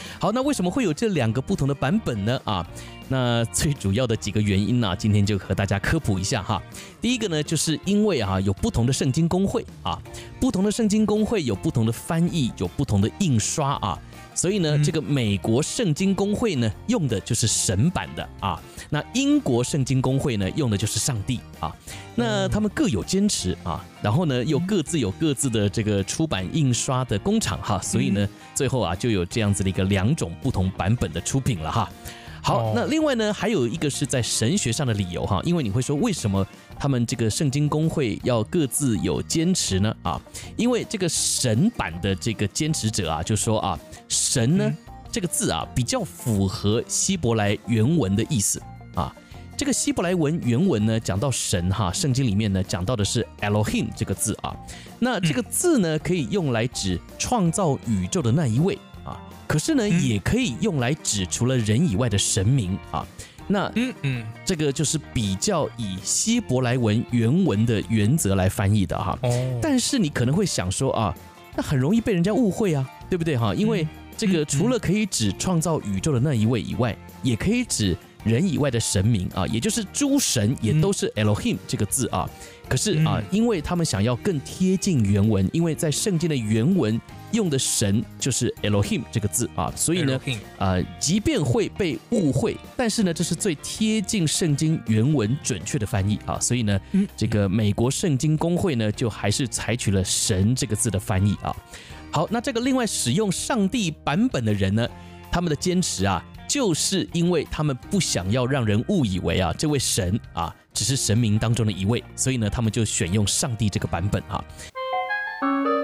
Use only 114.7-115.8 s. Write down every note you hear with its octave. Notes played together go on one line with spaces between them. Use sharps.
C5
F#5
G#5
A5
C#4 C#5 D6 E6
A#4 D5 D#6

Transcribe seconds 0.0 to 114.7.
好，那为什么会有这两个不同的版本呢？啊，那最主要的几个原因呢，今天就和大家科普一下哈。第一个呢，就是因为啊，有不同的圣经公会啊，不同的圣经公会有不同的翻译，有不同的印刷啊。所以呢，这个美国圣经公会呢用的就是神版的啊，那英国圣经公会呢用的就是上帝啊，那他们各有坚持啊，然后呢又各自有各自的这个出版印刷的工厂哈，所以呢最后啊就有这样子的一个两种不同版本的出品了哈。好，那另外呢还有一个是在神学上的理由哈，因为你会说为什么？他们这个圣经公会要各自有坚持呢？啊，因为这个神版的这个坚持者啊，就说啊，神呢这个字啊比较符合希伯来原文的意思啊。这个希伯来文原文呢讲到神哈，圣经里面呢讲到的是 Elohim 这个字啊，那这个字呢可以用来指创造宇宙的那一位啊，可是呢也可以用来指除了人以外的神明啊。那嗯嗯，这个就是比较以希伯来文原文的原则来翻译的哈。哦。但是你可能会想说啊，那很容易被人家误会啊，对不对哈？因为这个除了可以指创造宇宙的那一位以外，也可以指人以外的神明啊，也就是诸神也都是 Elohim 这个字啊。可是啊，因为他们想要更贴近原文，因为在圣经的原文。用的神就是 Elohim 这个字啊，所以呢，啊，即便会被误会，但是呢，这是最贴近圣经原文准确的翻译啊，所以呢，这个美国圣经公会呢，就还是采取了神这个字的翻译啊。好，那这个另外使用上帝版本的人呢，他们的坚持啊，就是因为他们不想要让人误以为啊，这位神啊，只是神明当中的一位，所以呢，他们就选用上帝这个版本啊。